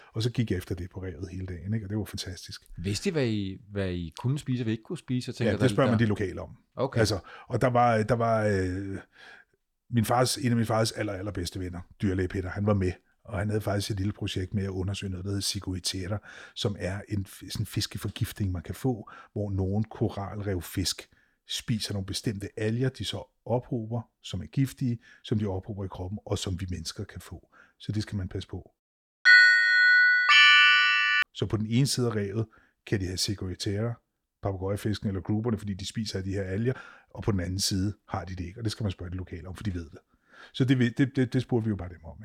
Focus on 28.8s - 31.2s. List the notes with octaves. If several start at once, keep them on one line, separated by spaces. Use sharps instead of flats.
F#6 A#6 B6
D6 A6 C#7 D7 F#7 G7